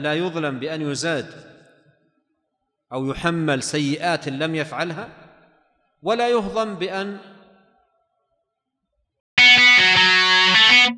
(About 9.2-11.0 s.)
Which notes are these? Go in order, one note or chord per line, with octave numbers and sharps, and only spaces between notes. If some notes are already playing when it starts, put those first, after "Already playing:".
B3
B3
F#3
F#3
A3
B3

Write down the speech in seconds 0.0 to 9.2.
لا يظلم بأن يزاد أو يحمل سيئات لم يفعلها ولا يهضم بأن